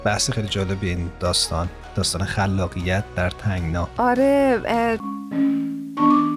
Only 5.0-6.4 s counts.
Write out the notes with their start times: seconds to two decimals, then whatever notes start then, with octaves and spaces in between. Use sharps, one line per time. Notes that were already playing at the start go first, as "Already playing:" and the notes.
Already playing: G#3 C#4 C#6
5.31 E3 A3 C#4
5.97 E3 B3 D4 C#6
6.10 D6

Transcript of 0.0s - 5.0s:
بحث خیلی جالبی این داستان داستان خلاقیت در تنگنا. آره